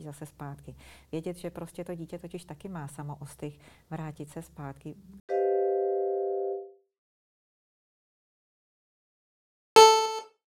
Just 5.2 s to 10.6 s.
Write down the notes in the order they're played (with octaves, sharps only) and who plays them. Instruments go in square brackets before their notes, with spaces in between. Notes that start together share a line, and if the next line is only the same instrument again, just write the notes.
[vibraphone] G4 B4 C5 D#5 F5
[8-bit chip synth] A4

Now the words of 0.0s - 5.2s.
zase zpátky. Vědět, že prostě to dítě totiž taky má samo ostych vrátit se zpátky,